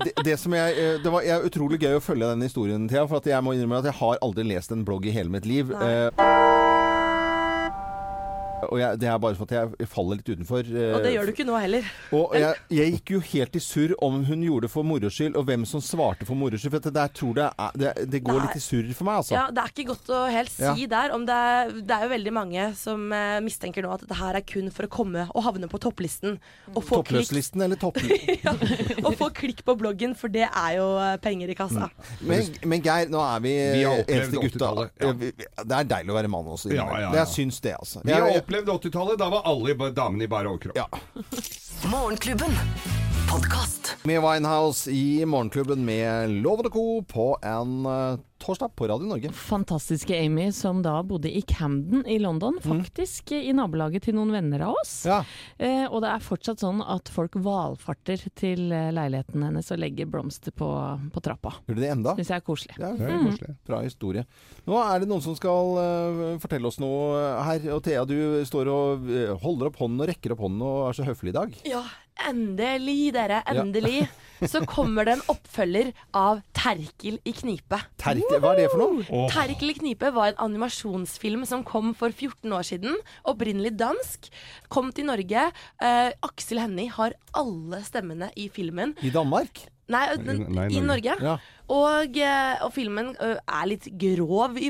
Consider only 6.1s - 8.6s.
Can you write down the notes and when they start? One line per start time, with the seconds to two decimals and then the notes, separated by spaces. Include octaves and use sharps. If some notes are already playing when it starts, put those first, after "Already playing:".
6.18 G3 E4 A#4 B5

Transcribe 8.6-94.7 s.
og jeg, det er bare for at jeg faller litt utenfor. Uh, Og det gjør du ikke nå heller. Og jeg, jeg gikk jo helt i surr om hun gjorde det for moro skyld, og hvem som svarte for moro skyld. For det der tror jeg er, det, det går Nei. litt i surr for meg, altså. Ja, Det er ikke godt å helt si Ja. der. Om det, er, det er jo veldig mange som eh, mistenker nå at dette her er kun for å komme og havne på topplisten. Og få, Toppløslisten eller topp... ja, og få klikk på bloggen, for det er jo eh, penger i kassa. Men, men Geir, nå er vi, Vi har opplevd eneste gutta. ja. Det er deilig å være mann også. Ja, ja, ja. Det Jeg syns det, altså. Vi har opplevd 80-tallet. Da var alle damene i bare overkropp. Ja. Morgenklubben. Podkast. Med Winehouse i Morgenklubben med Lov og Co. på en eh, torsdag på Radio Norge. fantastiske Amy som da bodde i Camden i London, faktisk i nabolaget til noen venner av oss. Ja. Eh, og det er fortsatt sånn at folk valfarter til eh, leiligheten hennes og legger blomster på, på trappa. Gjør de det enda? Syns jeg er koselig. Ja, Det er koselig. Bra historie. Nå er det noen som skal uh, fortelle oss noe her. Og Thea, du står og holder opp hånden og rekker opp hånden og er så høflig i dag. Ja, endelig, dere. Endelig. Så kommer det en oppfølger av Terkel i knipe. Terkel, hva er det for noe? Oh. Terkel i knipe var en animasjonsfilm som kom for 14 år siden. Opprinnelig dansk. Kom til Norge. Eh, Aksel Hennie har alle stemmene i filmen. I Danmark? Nei, den, nei, i Norge. Ja. Og, eh, og filmen er litt grov i